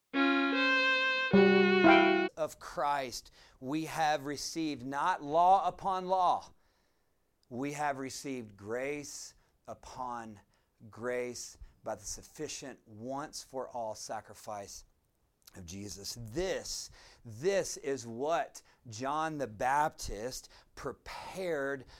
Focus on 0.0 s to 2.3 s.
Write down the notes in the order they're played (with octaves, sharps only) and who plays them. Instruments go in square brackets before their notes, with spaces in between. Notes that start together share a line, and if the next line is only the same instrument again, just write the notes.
[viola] C#4 F4
C5
[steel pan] G3 [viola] F#4
[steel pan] E4 F5 G5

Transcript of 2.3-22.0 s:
of Christ, we have received not law upon law, we have received grace upon grace by the sufficient once for all sacrifice of Jesus. This, this is what John the Baptist prepared